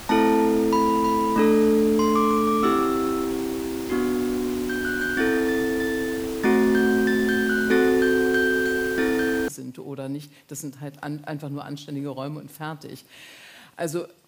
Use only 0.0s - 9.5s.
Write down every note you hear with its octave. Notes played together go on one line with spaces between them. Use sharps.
A3 C4 E4 A4 A5
B5
B5
A3 D4 A4
C6
D6
D6
D6
C4 E4 G4 E6
B3 D4 F#4
G6
F#6
G6
C4 E4 A4 A6
A6
A6
A3 C4 F#4 A6
G6
A6
G6
F#6
C4 F#4 A4 A6
G6
G6
G6
C4 E4 A4 A6
G6